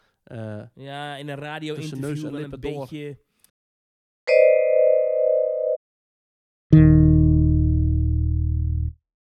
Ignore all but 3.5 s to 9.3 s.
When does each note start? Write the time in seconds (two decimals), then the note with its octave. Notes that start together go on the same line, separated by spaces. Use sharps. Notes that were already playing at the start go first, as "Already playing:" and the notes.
4.27 B4 C5 D5 D#5
6.73 D#1 D#3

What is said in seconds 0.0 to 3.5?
Eh, Ja, in een radio-interview een beetje